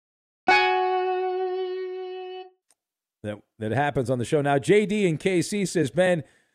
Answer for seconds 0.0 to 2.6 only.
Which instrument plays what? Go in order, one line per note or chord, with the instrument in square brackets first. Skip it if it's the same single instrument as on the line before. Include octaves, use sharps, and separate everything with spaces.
[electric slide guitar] F#4 [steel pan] F#5 G#5